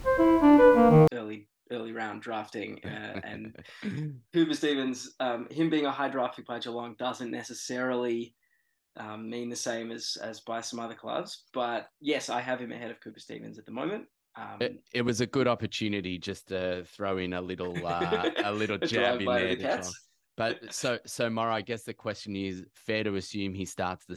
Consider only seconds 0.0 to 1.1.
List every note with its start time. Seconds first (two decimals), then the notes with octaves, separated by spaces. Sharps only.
0.06 C5
0.19 E4
0.42 D4
0.59 B4
0.75 A#3
0.91 D#3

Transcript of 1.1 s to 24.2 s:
early early round drafting uh, and Cooper Stephens. Um, him being a high draft pick by Geelong doesn't necessarily um, mean the same as as by some other clubs. But yes, I have him ahead of Cooper Stephens at the moment. Um, it, it, was a good opportunity just to throw in a little uh, a little jab in there. The but so so Mara, I guess the question is fair to assume he starts the